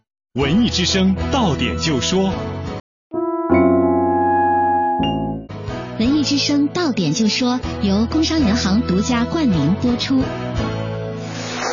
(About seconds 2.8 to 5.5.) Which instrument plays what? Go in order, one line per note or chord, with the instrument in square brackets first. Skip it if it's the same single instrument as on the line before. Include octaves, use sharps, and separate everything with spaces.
[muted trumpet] E4 [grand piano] F4
[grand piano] F#2 C#7 [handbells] C4 F4 E5
[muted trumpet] G#5
[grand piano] A1 F7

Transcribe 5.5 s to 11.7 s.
文艺之声到点就说由工商银行独家冠名播出。